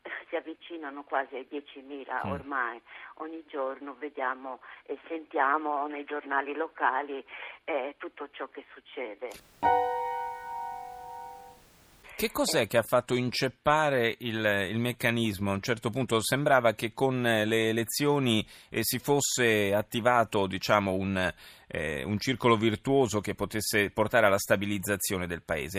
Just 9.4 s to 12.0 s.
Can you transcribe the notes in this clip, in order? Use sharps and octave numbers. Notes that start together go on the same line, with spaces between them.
B4 F#5 G5 A#5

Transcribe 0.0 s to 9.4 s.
si avvicinano quasi ai 10.000 mm. ormai, ogni giorno vediamo e sentiamo nei giornali locali eh, tutto ciò che succede.